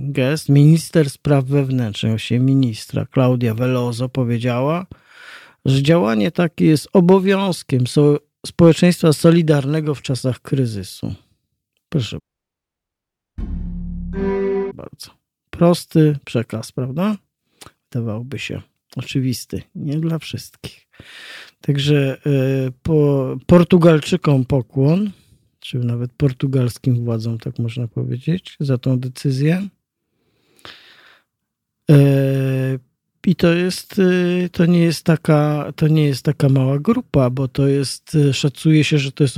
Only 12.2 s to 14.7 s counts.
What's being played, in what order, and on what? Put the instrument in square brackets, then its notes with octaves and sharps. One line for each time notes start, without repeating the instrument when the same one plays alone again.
[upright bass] D1 F3
[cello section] G3 B3 [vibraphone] G4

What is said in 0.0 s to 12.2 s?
gest. Minister spraw wewnętrznych, się ministra Klaudia Veloso powiedziała, że działanie takie jest obowiązkiem społeczeństwa solidarnego w czasach kryzysu. Proszę